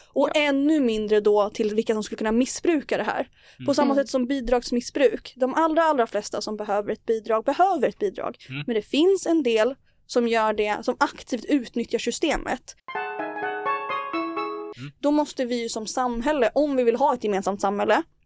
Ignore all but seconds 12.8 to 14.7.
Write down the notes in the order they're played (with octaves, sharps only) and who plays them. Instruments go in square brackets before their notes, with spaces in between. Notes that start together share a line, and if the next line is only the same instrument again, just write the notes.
[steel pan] C6
G#4 F#5 A5
D#4 E5 G#5
G#5
G#4 F#5 A5
C#5 A5 C#6
C#5 C6 D#6
E4 C#6 E6
G#4 C#6 E6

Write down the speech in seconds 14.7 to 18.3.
Mm. Då måste vi ju som samhälle, om vi vill ha ett gemensamt samhälle,